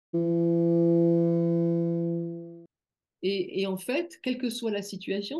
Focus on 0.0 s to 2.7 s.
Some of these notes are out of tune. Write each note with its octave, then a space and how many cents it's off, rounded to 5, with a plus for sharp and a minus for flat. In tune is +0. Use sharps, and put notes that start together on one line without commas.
E3 +40